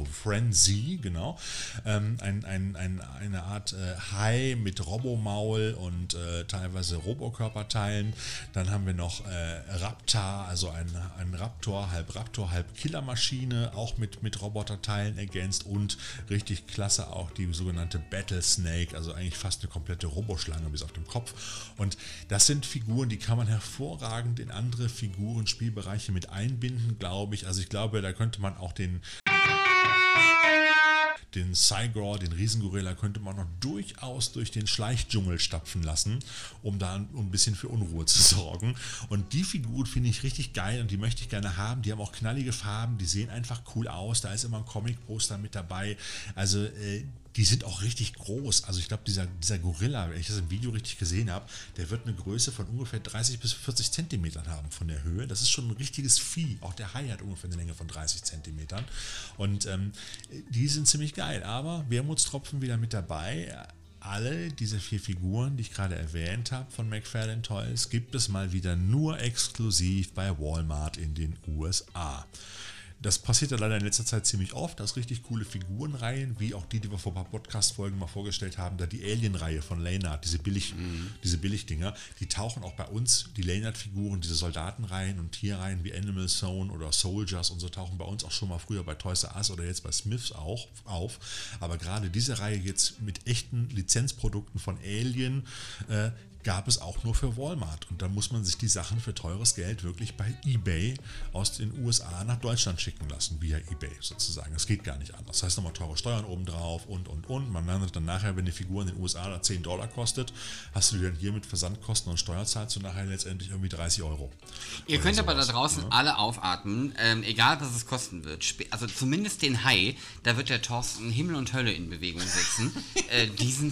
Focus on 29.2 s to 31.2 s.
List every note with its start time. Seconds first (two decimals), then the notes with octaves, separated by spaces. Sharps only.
29.28 G4
29.46 G4
29.66 F#4
29.85 F#4
30.15 E4
30.43 D#4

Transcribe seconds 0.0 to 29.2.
Frenzy, genau. Ähm, ein, ein, ein, eine Art äh, Hai mit Robomaul und äh, teilweise Robokörperteilen. Dann haben wir noch äh, Raptor, also ein, ein Raptor, halb Raptor, halb Killermaschine, auch mit, mit Roboterteilen ergänzt und richtig klasse auch die sogenannte Battle Snake, also eigentlich fast eine komplette Roboschlange bis auf den Kopf. Und das sind Figuren, die kann man hervorragend in andere Figuren, Spielbereiche mit einbinden, glaube ich. Also ich glaube, da könnte man auch den,